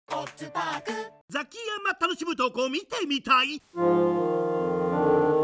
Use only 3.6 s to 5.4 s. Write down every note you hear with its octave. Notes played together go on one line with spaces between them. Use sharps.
G#2 F3 F4
D#3
F2
D3 D#3 D4